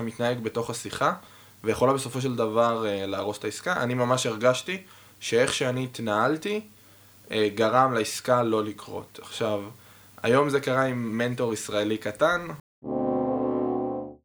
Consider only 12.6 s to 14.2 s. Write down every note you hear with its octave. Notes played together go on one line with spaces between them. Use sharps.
D2 B2 C4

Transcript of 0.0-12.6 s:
מתנהג בתוך השיחה, ויכולה בסופו של דבר אה, להרוס את העסקה. אני ממש הרגשתי שאיך שאני התנהלתי, אה, גרם לעסקה לא לקרות. עכשיו, היום זה קרה עם מנטור ישראלי קטן,